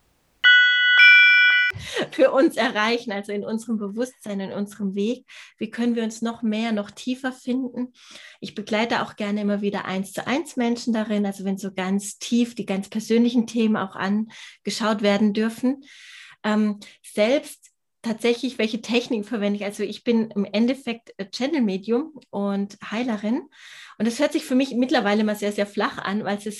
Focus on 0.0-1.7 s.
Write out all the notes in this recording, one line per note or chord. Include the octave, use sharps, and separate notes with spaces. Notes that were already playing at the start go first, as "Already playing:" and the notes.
F#6 B6 F#7
F#6 D7 F#7
F#6 B6 F#7